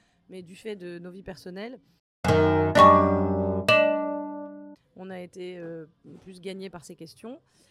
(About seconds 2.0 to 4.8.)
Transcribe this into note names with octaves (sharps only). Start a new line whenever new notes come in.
F#2 D#3
F#2 G3 D4 D5 D#5 C#6
D4 D#5 E7 F#7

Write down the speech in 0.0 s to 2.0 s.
Mais du fait de nos vies personnelles,